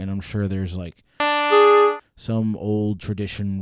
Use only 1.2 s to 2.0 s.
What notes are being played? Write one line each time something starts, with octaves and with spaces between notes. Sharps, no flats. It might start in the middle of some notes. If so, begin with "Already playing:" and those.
Already playing: D4
G#4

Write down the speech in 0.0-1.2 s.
and I'm sure there's like